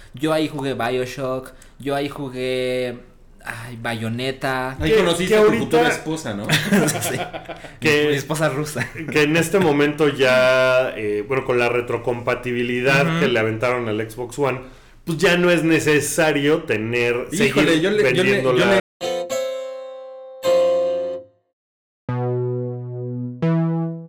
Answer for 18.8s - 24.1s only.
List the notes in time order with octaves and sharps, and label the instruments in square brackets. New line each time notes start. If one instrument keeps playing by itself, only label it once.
[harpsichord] F3 B3 A4
C4 C#5 E5
F#2 F3 D#4 C5 A5
[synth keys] B2
E3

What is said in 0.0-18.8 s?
Yo ahí jugué Bioshock, yo ahí jugué. Ay, Bayonetta. Ahí conociste que a tu ahorita- futura esposa, ¿no? Sí. Que- Mi esposa rusa. que en este momento ya, eh, bueno, con la retrocompatibilidad que le aventaron al Xbox One, pues ya no es necesario tener, Híjole, seguir yo le, yo, le, vendiendo yo la